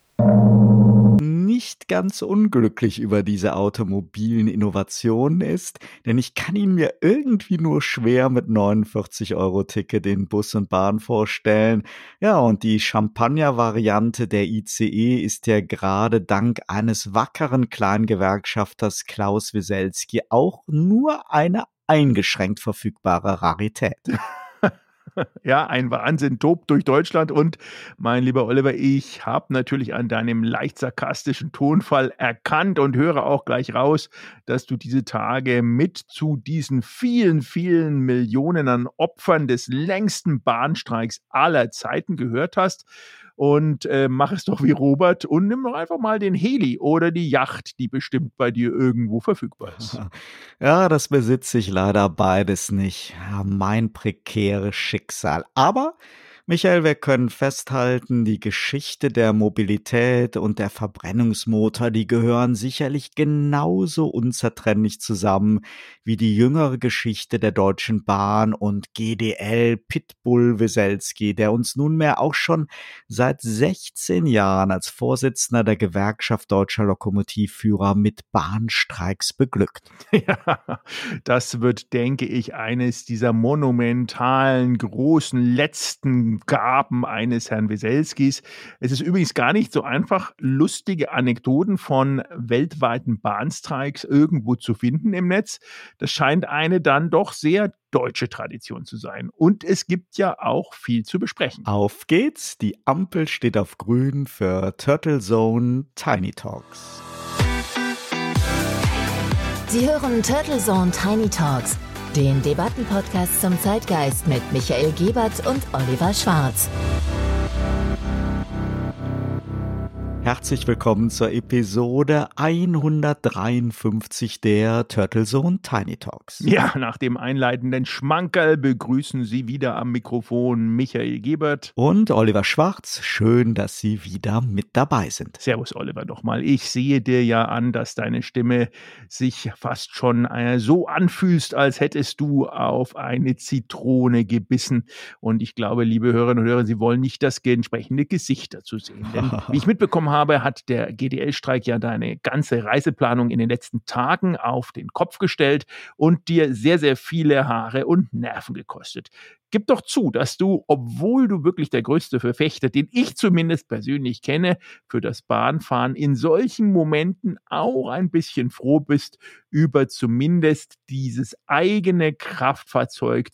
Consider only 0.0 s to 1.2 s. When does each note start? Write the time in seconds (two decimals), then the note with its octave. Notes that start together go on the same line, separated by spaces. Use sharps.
0.19 A#2 G3 G#3 A#3